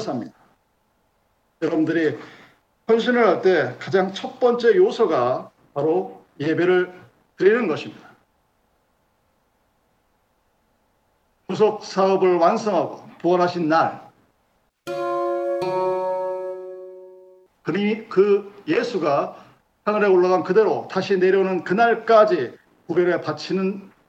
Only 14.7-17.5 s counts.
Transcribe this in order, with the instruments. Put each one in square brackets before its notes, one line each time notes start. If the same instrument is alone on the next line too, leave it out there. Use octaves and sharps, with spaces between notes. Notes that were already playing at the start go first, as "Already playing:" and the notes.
[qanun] F4 [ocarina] C#5
[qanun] F#3